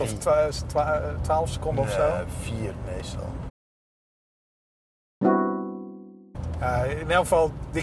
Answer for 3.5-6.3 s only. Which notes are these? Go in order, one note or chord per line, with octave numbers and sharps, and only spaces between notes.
G3 B3 C4 D4 E4 F#4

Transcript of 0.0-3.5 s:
of twa- twa- twaalf seconden of zo. Nee, vier meestal.